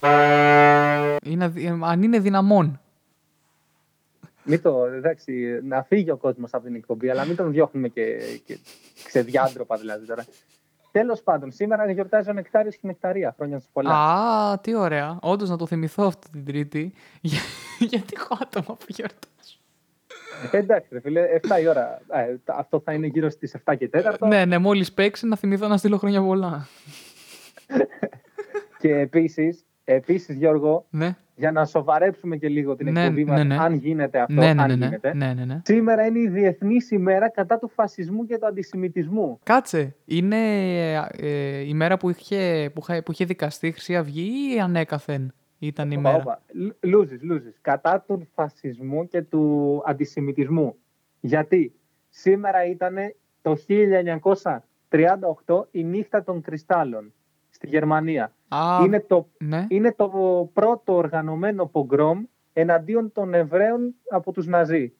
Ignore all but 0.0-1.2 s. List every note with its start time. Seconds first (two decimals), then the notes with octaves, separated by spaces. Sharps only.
0.04 D3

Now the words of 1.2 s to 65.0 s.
Είναι αδυ- ε, Αν είναι δυναμόν. Μην το, εντάξει, να φύγει ο κόσμος από την εκπομπή, αλλά μην τον διώχνουμε και, και ξεδιάντροπα δηλαδή τώρα. Τέλος πάντων, σήμερα γιορτάζει ο Νεκτάριος και η Νεκταρία. Χρόνια σου πολλά. Α, τι ωραία. Όντως να το θυμηθώ αυτή την Τρίτη. Για- Γιατί έχω άτομα που γιορτάζουν. Ε, εντάξει, ρε φίλε, 7 η ώρα. Ε, αυτό θα είναι γύρω στις 7 και 4. ναι, ναι, μόλις παίξει να θυμηθώ να στείλω χρόνια πολλά. Και επίσης, επίσης, Γιώργο, Ναι. Για να σοβαρέψουμε και λίγο την Ναι, εκπομπή μας, ναι, ναι. αν γίνεται αυτό, ναι, ναι, αν ναι, ναι, γίνεται. ναι, ναι, ναι. Σήμερα είναι η Διεθνή ημέρα κατά του φασισμού και του αντισημιτισμού. Κάτσε, είναι ε, η μέρα που είχε, που, είχα- που είχε δικαστεί η Χρυσή Αυγή ή ανέκαθεν ήταν η Όπα, μέρα; όπα. Λ- Λούζεις, λούζεις. Κατά του φασισμού και του αντισημιτισμού. Γιατί σήμερα ήταν το 1938 η νύχτα των κρυστάλλων στη Γερμανία. Α, είναι, το, ναι. είναι το πρώτο οργανωμένο πογκρόμ εναντίον των Εβραίων από τους Ναζί.